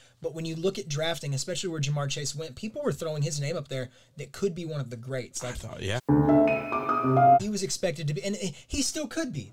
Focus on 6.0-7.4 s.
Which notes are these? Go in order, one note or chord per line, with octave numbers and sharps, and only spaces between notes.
D2
E5
D#7
D6
D#6
C3
F5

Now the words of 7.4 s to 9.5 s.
he was expected to be, and he still could be.